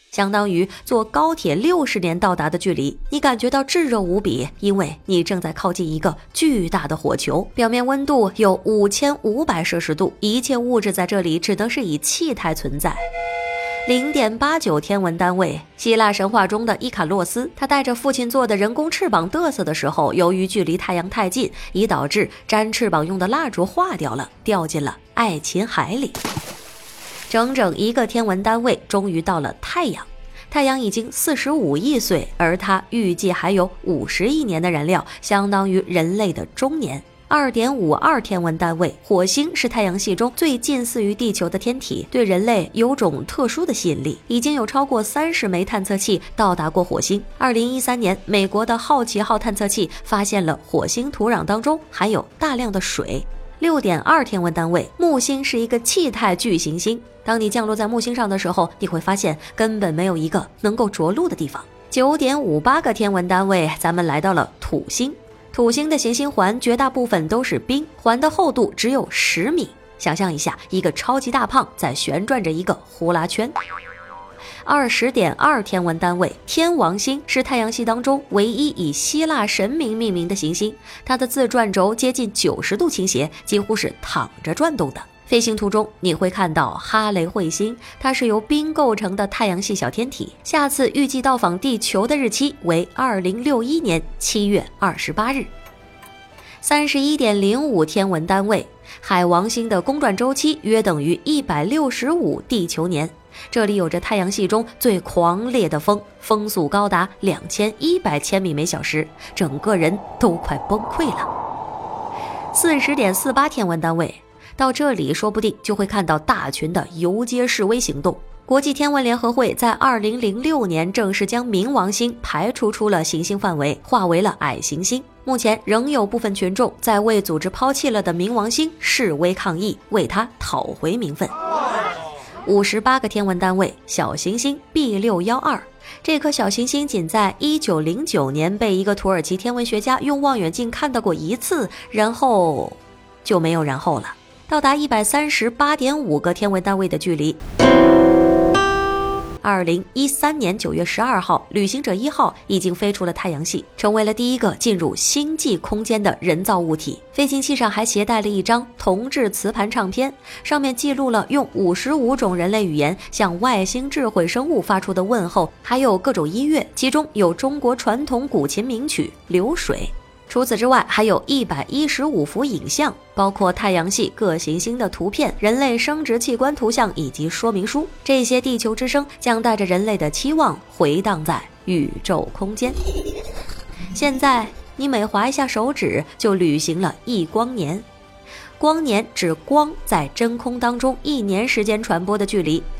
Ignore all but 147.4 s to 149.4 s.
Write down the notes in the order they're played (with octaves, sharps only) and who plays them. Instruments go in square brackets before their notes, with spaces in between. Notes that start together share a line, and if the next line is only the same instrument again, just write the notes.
[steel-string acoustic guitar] E3 F#3 C4
G4